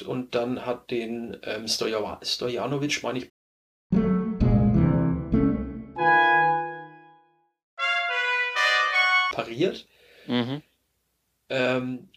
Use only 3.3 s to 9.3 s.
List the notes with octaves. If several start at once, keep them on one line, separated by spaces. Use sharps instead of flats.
F#3 G3 A3
F#1 C2 A#2 G#3
D2 C3 E3
C2 A3 C4 C#4
D#3 F4 B4 G#5
C#5 F5
B4
F#4 C5 D5 D#5
F#5 C#6